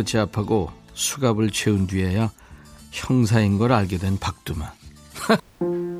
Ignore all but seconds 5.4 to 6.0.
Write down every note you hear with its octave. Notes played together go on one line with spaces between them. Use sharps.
F3